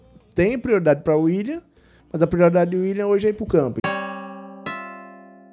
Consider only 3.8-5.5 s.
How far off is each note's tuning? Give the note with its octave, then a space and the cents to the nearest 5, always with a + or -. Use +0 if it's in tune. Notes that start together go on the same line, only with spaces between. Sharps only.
G3 +0 C4 +30 C#5 +0
F4 +0 E5 +0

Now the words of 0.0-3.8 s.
tem, prioridade para o William, mas a prioridade do William hoje é ir pro campo.